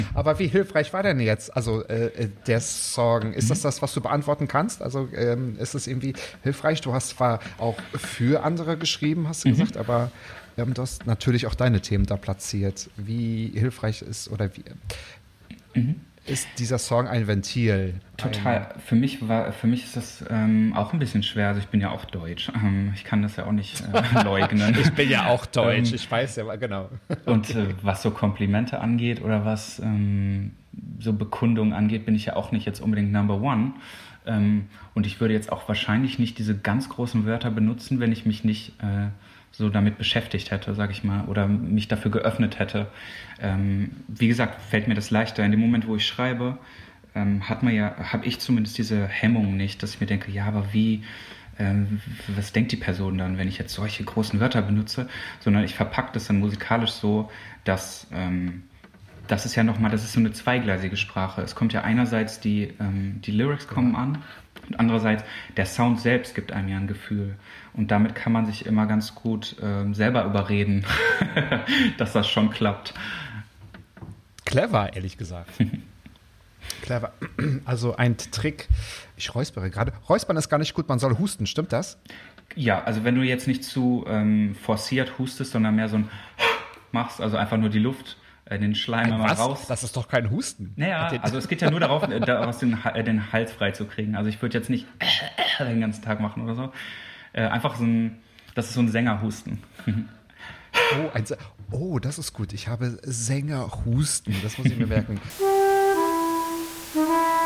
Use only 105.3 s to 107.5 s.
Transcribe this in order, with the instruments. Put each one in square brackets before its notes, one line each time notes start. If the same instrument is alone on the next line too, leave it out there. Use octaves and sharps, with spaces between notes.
[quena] G4
E4
D#4
E4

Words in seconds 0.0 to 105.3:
Aber wie hilfreich war denn jetzt, also äh, äh, der Song? Ist das das, was du beantworten kannst? Also ähm, ist es irgendwie hilfreich? Du hast zwar auch für andere geschrieben, hast du gesagt, aber ähm, du hast natürlich auch deine Themen da platziert. Wie hilfreich ist oder wie ist dieser Song ein Ventil? Total. Für mich war, für mich ist das ähm, auch ein bisschen schwer. Also ich bin ja auch Deutsch. Ähm, ich kann das ja auch nicht äh, leugnen. Ich bin ja auch deutsch, Ähm, ich weiß ja, genau. Und äh, was so Komplimente angeht oder was ähm, so Bekundungen angeht, bin ich ja auch nicht jetzt unbedingt Number One. Ähm, und ich würde jetzt auch wahrscheinlich nicht diese ganz großen Wörter benutzen, wenn ich mich nicht äh, so damit beschäftigt hätte, sage ich mal, oder mich dafür geöffnet hätte. Ähm, wie gesagt, fällt mir das leichter. In dem Moment, wo ich schreibe, ähm, hat man ja, habe ich zumindest diese Hemmung nicht, dass ich mir denke, ja, aber wie, ähm, was denkt die Person dann, wenn ich jetzt solche großen Wörter benutze, sondern ich verpacke das dann musikalisch so, dass ähm, das ist ja nochmal, das ist so eine zweigleisige Sprache. Es kommt ja einerseits die, ähm, die Lyrics kommen an und andererseits der Sound selbst gibt einem ja ein Gefühl. Und damit kann man sich immer ganz gut ähm, selber überreden, dass das schon klappt. Clever, ehrlich gesagt. Clever. Also ein Trick. Ich räuspere gerade. Räuspern ist gar nicht gut, man soll husten, stimmt das? Ja, also wenn du jetzt nicht zu ähm, forciert hustest, sondern mehr so ein machst, also einfach nur die Luft, den Schleim einmal raus. Das ist doch kein Husten. Naja, also es geht ja nur darauf, äh, daraus den, äh, den Hals frei zu kriegen. Also ich würde jetzt nicht den ganzen Tag machen oder so. Äh, einfach so ein, das ist so ein Sängerhusten. Oh, ein oh, das ist gut. Ich habe Sängerhusten. Das muss ich mir merken.